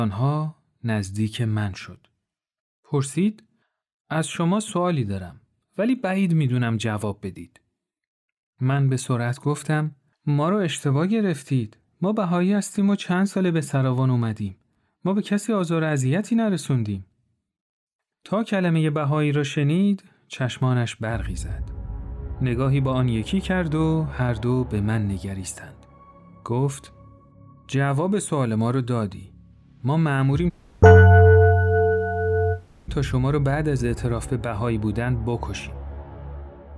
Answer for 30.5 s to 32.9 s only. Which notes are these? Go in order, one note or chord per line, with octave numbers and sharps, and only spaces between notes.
F#2 A4 F5 F#6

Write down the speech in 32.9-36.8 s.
تا شما رو بعد از اعتراف به بهایی بودن بکشیم.